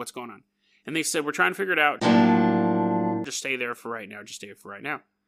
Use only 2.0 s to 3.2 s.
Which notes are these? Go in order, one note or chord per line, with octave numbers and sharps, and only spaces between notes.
A2 F3 F#3 A#3 D4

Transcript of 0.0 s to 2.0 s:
What's going on?" And they said, "We're trying to figure it out.